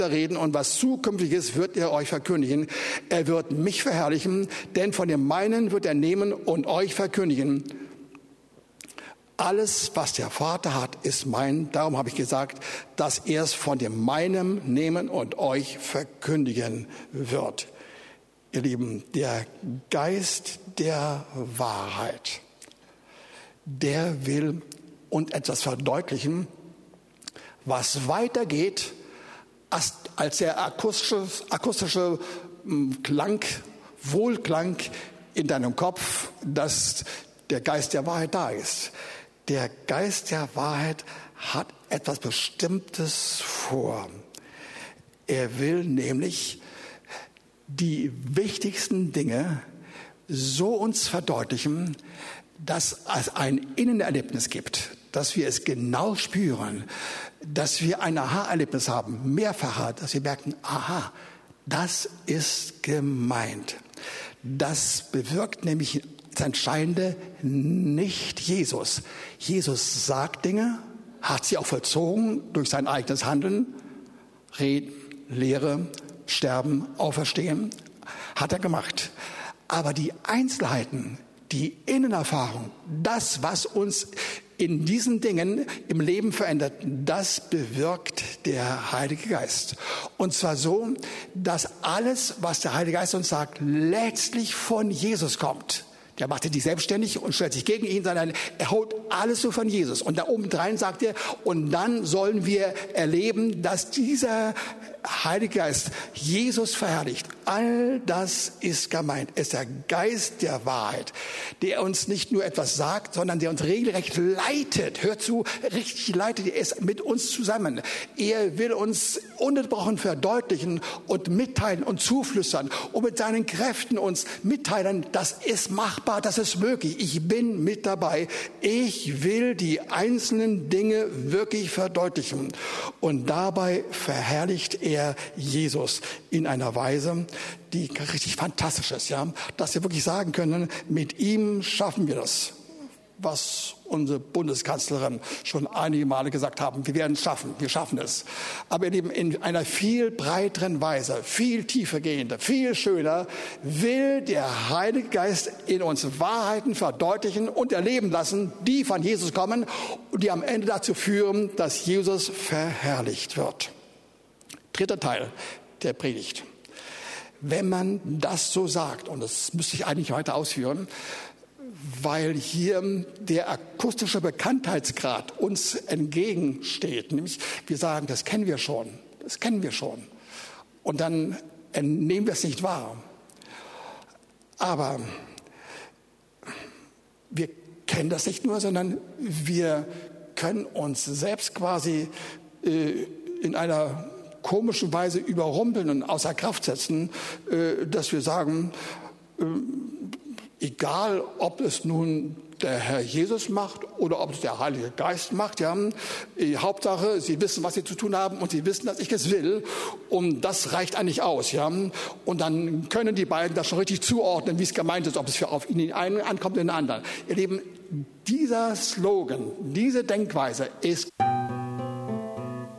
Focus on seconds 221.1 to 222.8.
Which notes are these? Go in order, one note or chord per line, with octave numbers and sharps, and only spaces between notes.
B2 G5
B2
C4
A3
B2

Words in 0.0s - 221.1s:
er reden und was zukünftig ist, wird er euch verkündigen. Er wird mich verherrlichen, denn von dem meinen wird er nehmen und euch verkündigen. Alles, was der Vater hat, ist mein. Darum habe ich gesagt, dass er es von dem meinem nehmen und euch verkündigen wird. Ihr Lieben, der Geist der Wahrheit, der will und etwas verdeutlichen, was weitergeht als, als der akustische, akustische hm, Klang, Wohlklang in deinem Kopf, dass der Geist der Wahrheit da ist. Der Geist der Wahrheit hat etwas Bestimmtes vor. Er will nämlich die wichtigsten Dinge so uns verdeutlichen, dass es ein Innenerlebnis gibt, dass wir es genau spüren, dass wir ein Aha-Erlebnis haben, mehrfacher, dass wir merken, aha, das ist gemeint. Das bewirkt nämlich das Entscheidende nicht Jesus. Jesus sagt Dinge, hat sie auch vollzogen durch sein eigenes Handeln, Reden, Lehre, Sterben, Auferstehen, hat er gemacht. Aber die Einzelheiten, die Innenerfahrung, das, was uns in diesen Dingen im Leben verändert, das bewirkt der Heilige Geist. Und zwar so, dass alles, was der Heilige Geist uns sagt, letztlich von Jesus kommt. Der macht sich selbstständig und stellt sich gegen ihn, sondern er holt alles so von Jesus. Und da oben drein sagt er, und dann sollen wir erleben, dass dieser Heilige Geist Jesus verherrlicht. All das ist gemeint. Es ist der Geist der Wahrheit, der uns nicht nur etwas sagt, sondern der uns regelrecht leitet. Hört zu, richtig leitet. Er ist mit uns zusammen. Er will uns ununterbrochen verdeutlichen und mitteilen und zuflüstern und mit seinen Kräften uns mitteilen, das ist machbar, das ist möglich. Ich bin mit dabei. Ich will die einzelnen Dinge wirklich verdeutlichen. Und dabei verherrlicht er Jesus in einer Weise, die richtig fantastisch ist, ja, dass wir wirklich sagen können, mit ihm schaffen wir das was unsere Bundeskanzlerin schon einige Male gesagt haben. Wir werden es schaffen, wir schaffen es. Aber eben in einer viel breiteren Weise, viel tiefer gehender, viel schöner, will der Heilige Geist in uns Wahrheiten verdeutlichen und erleben lassen, die von Jesus kommen und die am Ende dazu führen, dass Jesus verherrlicht wird. Dritter Teil der Predigt. Wenn man das so sagt, und das müsste ich eigentlich weiter ausführen, weil hier der akustische Bekanntheitsgrad uns entgegensteht. Nämlich wir sagen, das kennen wir schon, das kennen wir schon. Und dann nehmen wir es nicht wahr. Aber wir kennen das nicht nur, sondern wir können uns selbst quasi äh, in einer komischen Weise überrumpeln und außer Kraft setzen, äh, dass wir sagen, äh, Egal, ob es nun der Herr Jesus macht oder ob es der Heilige Geist macht. Ja. Die Hauptsache, Sie wissen, was Sie zu tun haben und Sie wissen, dass ich es will. Und das reicht eigentlich aus. Ja. Und dann können die beiden das schon richtig zuordnen, wie es gemeint ist, ob es für auf ihnen einen ankommt oder den anderen. Ihr Lieben, dieser Slogan, diese Denkweise ist